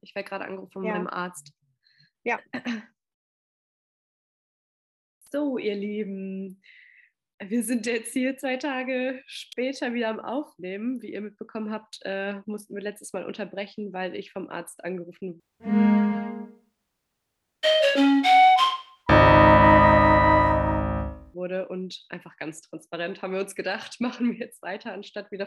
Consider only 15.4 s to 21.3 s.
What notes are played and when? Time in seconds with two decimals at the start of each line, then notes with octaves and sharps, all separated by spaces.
15.65 G#3 A#3
17.64 D#5
17.82 C#5
17.96 C#4
18.23 F#5
18.57 C6
19.09 G#1 C#2 D#4 B5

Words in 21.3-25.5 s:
wurde und einfach ganz transparent haben wir uns gedacht, machen wir jetzt weiter, anstatt wieder